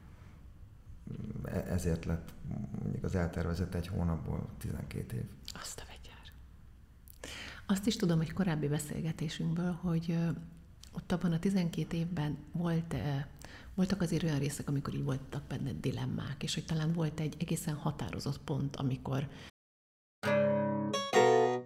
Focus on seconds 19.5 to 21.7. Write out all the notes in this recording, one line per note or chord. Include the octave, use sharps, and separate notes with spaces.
G#2 C#3 D4
C#5
B2 F4 A4 A#5